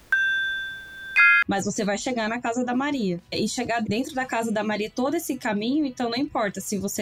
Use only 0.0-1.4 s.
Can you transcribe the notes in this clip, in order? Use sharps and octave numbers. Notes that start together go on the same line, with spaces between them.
G6
F6 G#6 C7 D#7